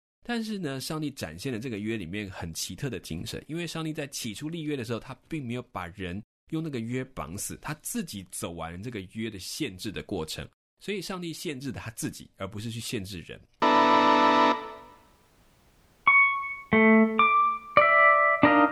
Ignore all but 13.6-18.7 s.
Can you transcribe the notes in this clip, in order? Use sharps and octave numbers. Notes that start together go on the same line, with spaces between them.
B3 D4 E4 A4 A#5
C#6
A3
D6
D5 E5
D4 D#4 A#4 D#5 F5